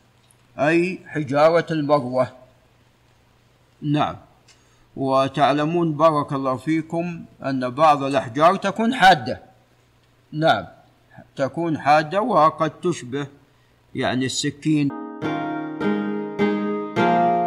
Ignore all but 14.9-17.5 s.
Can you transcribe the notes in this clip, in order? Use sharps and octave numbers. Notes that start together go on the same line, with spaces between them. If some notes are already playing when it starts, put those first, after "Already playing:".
Already playing: A#3 C#4 D#4 G#4
D#3 C#4 F4 A#4
G#3 D#4 A#4
G#3 D#4 G#4
F3 A#3 F4 G#4